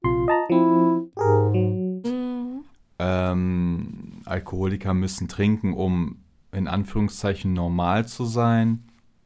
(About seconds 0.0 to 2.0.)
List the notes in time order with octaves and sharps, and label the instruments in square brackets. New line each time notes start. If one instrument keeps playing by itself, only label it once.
[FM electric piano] A#1 C3 C6 [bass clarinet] F4
[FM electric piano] D#5 A5 A#5
[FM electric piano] F3 C4 [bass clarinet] E4
[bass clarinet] G#2 [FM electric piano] G4 G#4 A#4
[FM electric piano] F#3